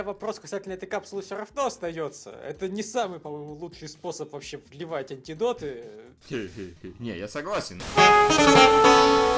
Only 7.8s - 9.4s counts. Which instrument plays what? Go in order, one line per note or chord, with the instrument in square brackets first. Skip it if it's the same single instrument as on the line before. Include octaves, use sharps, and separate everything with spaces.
[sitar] F#3 G#3 [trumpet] G#4
[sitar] D#4
[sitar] D4 [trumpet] A4
[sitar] C#4
A#3 C4
B3 C#4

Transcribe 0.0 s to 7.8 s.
вопрос касательно этой капсулы все равно остается. Это не самый, по-моему, лучший способ вообще вливать антидоты. Не, я согласен,